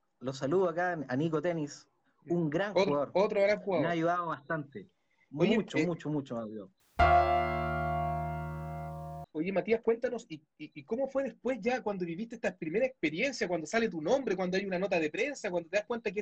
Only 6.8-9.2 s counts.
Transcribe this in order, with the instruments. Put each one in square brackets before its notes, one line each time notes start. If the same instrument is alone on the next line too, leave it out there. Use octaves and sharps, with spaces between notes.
[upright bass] D#2 [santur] A#3 F4 C#5 [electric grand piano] E5 F5 G5